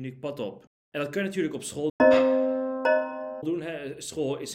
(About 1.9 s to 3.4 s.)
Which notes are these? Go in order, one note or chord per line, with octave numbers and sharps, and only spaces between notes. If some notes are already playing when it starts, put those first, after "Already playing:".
C4 C5 D#5 A#5
C5 D#5 A#5